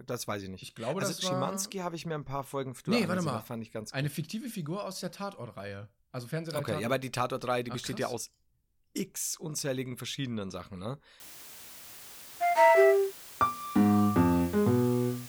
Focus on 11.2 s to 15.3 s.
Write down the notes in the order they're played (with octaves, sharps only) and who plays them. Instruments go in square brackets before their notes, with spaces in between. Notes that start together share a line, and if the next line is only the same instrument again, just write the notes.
[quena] F5
[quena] E5 [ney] A#5
[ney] G4
[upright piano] D6
G#2
F2
G#3
B2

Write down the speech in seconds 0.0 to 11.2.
Das weiß ich nicht. Ich glaube, also das war- Schimanski habe ich mir ein paar Folgen früher Nee, warte mal. fand ich ganz Eine fiktive Figur aus der Tatort-Reihe. Also Fernsehreihe. Okay, ja, aber die Tatort-Reihe, die Ach, besteht krass. ja aus x unzähligen verschiedenen Sachen, ne?